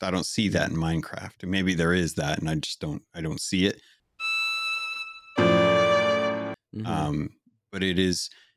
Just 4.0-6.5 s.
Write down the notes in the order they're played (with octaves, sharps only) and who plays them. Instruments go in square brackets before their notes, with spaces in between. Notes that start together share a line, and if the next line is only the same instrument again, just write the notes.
[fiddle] E6
[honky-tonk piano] F#2 A2 F3 [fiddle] D5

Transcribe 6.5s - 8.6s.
Mhm. um but it is